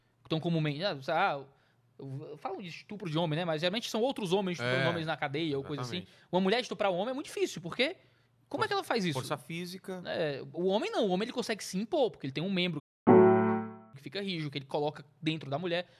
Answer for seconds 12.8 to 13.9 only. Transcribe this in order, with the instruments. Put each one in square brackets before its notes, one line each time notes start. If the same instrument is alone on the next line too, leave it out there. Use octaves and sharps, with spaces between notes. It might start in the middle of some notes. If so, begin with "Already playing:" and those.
[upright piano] A2 F#3 A3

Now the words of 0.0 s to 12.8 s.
Tão comumente. Ah, ah, eu falo de estupro de homem, né? Mas geralmente são outros homens estuprando É, homens na cadeia ou coisa assim. Uma mulher estuprar um homem é muito difícil, porque como é que ela faz isso? Força física. É, o homem não, o homem ele consegue se impor, porque ele tem um membro